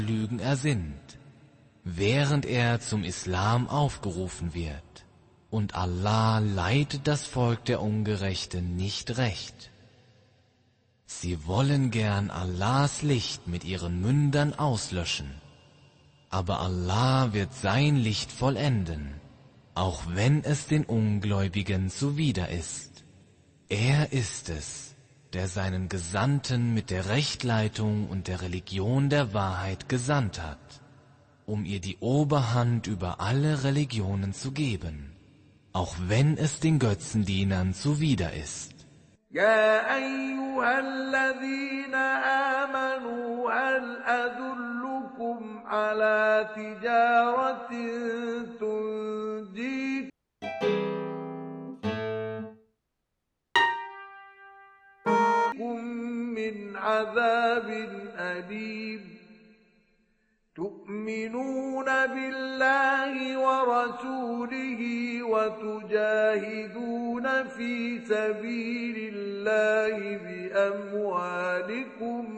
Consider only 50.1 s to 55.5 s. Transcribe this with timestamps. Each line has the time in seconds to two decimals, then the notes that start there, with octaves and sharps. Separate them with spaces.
50.42 E5 G5
50.61 E3 G3 C4 G4 G#4 A#4
51.83 A2 A3 E4 A4
53.56 G4 A#5
55.06 G#3 A3 A#4